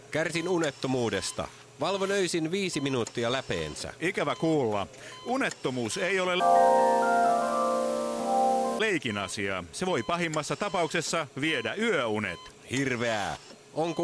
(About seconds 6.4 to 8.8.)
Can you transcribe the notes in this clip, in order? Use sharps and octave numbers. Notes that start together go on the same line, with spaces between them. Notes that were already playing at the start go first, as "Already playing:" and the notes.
Already playing: C3 F3 A#3 D4 G5
A#5
G5
A5
F5
E3 A#3 D4 E5
C5
D5
A#2 G3 C4
C5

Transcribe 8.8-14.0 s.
leikin asia. Se voi pahimmassa tapauksessa viedä yöunet. Hirveää. Onko